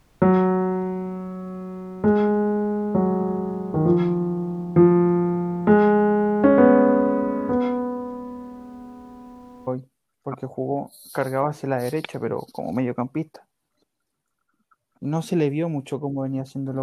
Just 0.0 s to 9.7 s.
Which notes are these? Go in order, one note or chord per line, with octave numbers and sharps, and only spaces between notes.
F#3
G#3
F#3
D#3
F3
F3
G#3
C#4
B3
B3